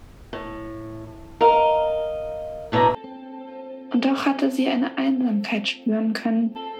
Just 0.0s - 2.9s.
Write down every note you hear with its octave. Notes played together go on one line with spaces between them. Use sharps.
A2
A#4 D#5 F5
F#2 B2 D3 E4 A#5